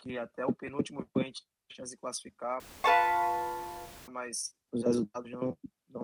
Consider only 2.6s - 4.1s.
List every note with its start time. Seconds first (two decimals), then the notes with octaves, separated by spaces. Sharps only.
2.84 F4 B4 A5 C#6